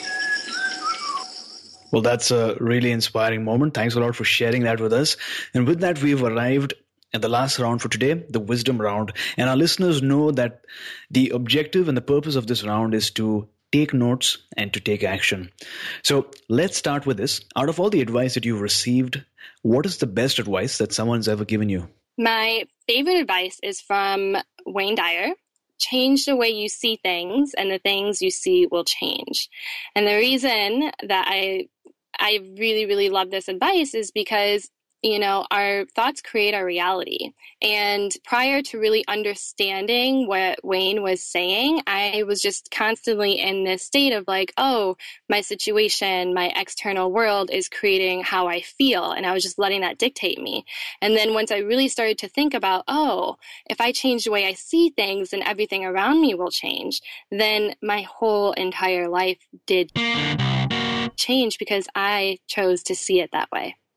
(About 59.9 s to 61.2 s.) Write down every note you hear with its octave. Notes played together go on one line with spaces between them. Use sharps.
A#3
D3 A#3
C2
A#3 F#4